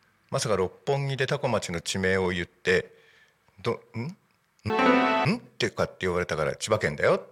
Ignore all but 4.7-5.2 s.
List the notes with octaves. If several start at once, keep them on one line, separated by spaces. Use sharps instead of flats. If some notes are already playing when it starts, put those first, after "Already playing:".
Already playing: A3 F#4 A4 E5
C4
B3